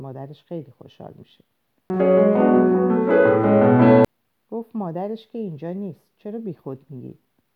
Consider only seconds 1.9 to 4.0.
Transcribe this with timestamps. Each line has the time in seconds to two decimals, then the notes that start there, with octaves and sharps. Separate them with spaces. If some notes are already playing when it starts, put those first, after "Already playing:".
Already playing: F#3
2.00 C#4 G#4 C#5
2.17 G#3
2.35 B3 D4 F#4
2.54 F#3
2.71 B3 F#4
2.90 A3
3.07 C#4 E4 G#4 B4
3.25 A2
3.43 G#3 C#4
3.61 B2
3.79 A3 C#4 E4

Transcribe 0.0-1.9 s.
مادرش خیلی خوشحال میشه.